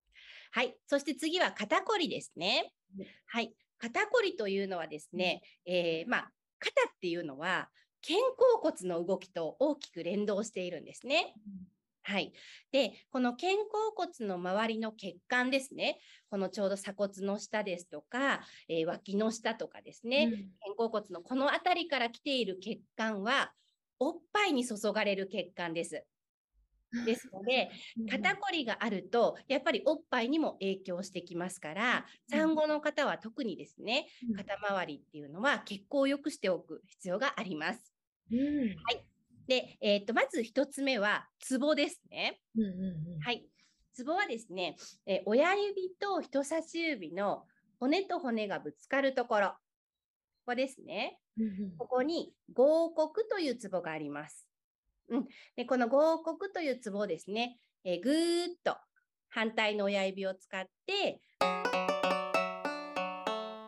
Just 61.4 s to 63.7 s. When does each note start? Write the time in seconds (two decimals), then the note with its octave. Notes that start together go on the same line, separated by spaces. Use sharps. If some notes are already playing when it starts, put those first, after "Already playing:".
61.41 F#3 G#4
61.65 B4
61.73 F#3
61.89 D5
62.03 F#3
62.10 D5
62.34 F#3 E5
62.65 D4
62.96 F#3
63.27 A3